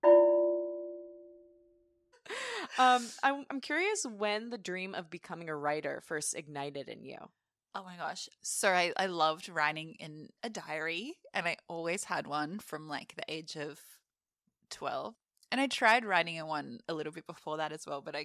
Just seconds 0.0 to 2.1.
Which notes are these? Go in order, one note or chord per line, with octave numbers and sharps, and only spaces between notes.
E4 F4 D5 E5 G5 B5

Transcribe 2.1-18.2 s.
um, I'm I'm curious when the dream of becoming a writer first ignited in you. Oh my gosh. So I, I loved writing in a diary and I always had one from like the age of 12. And I tried writing in one a little bit before that as well, but I